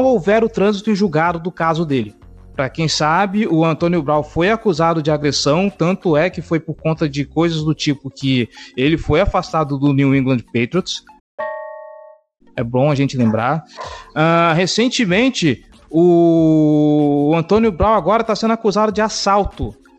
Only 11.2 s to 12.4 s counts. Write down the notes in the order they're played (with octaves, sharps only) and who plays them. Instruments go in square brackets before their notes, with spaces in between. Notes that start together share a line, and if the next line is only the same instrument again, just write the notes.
[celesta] D5 D#5 A5 C#6 A#6